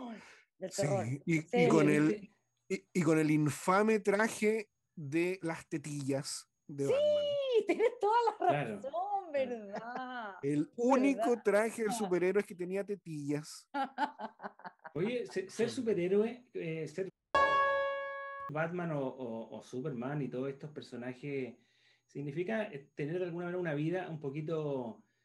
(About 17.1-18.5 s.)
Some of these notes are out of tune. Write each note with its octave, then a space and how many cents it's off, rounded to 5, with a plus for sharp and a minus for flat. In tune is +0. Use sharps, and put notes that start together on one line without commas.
C#5 +0 A5 +0